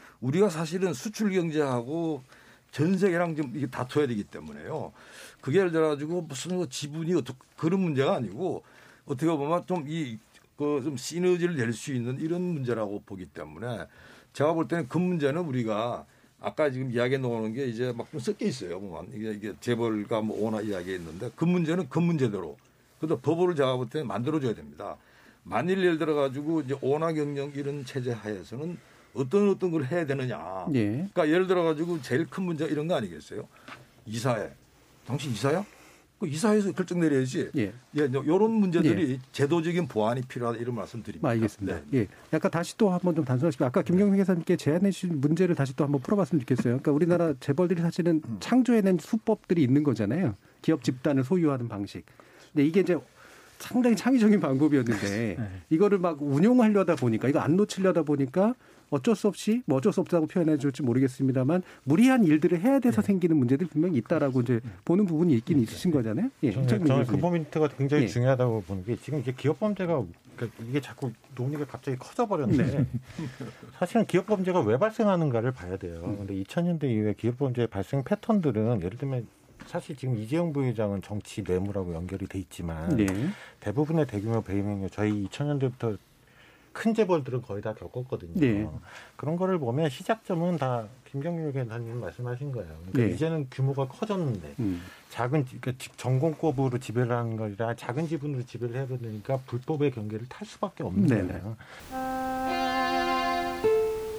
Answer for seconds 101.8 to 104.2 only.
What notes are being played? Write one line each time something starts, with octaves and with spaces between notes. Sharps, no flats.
C4
F4
A4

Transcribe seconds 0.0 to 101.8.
우리가 사실은 수출 경제하고 전 세계랑 좀 이게 다퉈야 되기 때문에요. 그게 예를 들어 가지고 무슨 그 지분이 어떻게 그런 문제가 아니고 어떻게 보면 좀 이 그좀 시너지를 낼 수 있는 이런 문제라고 보기 때문에 제가 볼 때는 그 문제는 우리가 아까 지금 이야기해 놓은 게 이제 막 좀 섞여 있어요. 보면 이게 이게 재벌과 뭐 오나 이야기했는데 그 문제는 그 문제대로 그래도 법을 제가 볼 때는 만들어줘야 됩니다. 만일 예를 들어 가지고 이제 오나 경영 이런 체제 하에서는 어떤 어떤 걸 해야 되느냐. 예. 그러니까 예를 들어 가지고 제일 큰 문제 이런 거 아니겠어요? 이사회. 당신 이사야? 그 이사회에서 결정 내려야지. 예. 예, 이런 문제들이 제도적인 보완이 필요하다 이런 말씀 드립니다. 알겠습니다. 네. 예. 약간 다시 또 한번 좀 단순하시면 아까 김경민 회사님께 제안해 주신 문제를 다시 또 한번 풀어봤으면 좋겠어요. 그러니까 우리나라 재벌들이 사실은 창조해낸 수법들이 있는 거잖아요. 기업 집단을 소유하는 방식. 근데 이게 이제 상당히 창의적인 방법이었는데 이거를 막 운용하려다 보니까 이거 안 놓치려다 보니까 어쩔 수 없이 뭐 어쩔 수 없다고 표현해 줄지 모르겠습니다만 무리한 일들을 해야 돼서 생기는 문제들이 분명히 있다라고 이제 보는 부분이 있긴 있으신 거잖아요. 예. 저는, 저는 그. 포인트가 굉장히 예. 중요하다고 보는 게 지금 이게 기업 범죄가 그러니까 이게 자꾸 논의가 갑자기 커져버렸는데 네. 사실은 기업 범죄가 왜 발생하는가를 봐야 돼요. 근데 2000년대 이후에 기업 범죄 발생 패턴들은 예를 들면 사실 지금 이재용 부회장은 정치 뇌물하고 연결이 돼 있지만 네. 대부분의 대규모 배임 행위 저희 2000년대부터 큰 재벌들은 거의 다 겪었거든요. 네. 그런 거를 보면 시작점은 다 김경률 회장님 말씀하신 거예요. 그러니까 네. 이제는 규모가 커졌는데 음. 작은 그러니까 집- 전공법으로 지배를 하는 거라 작은 지분으로 지배를 해야 되니까 불법의 경계를 탈 수밖에 없는 네네. 거예요.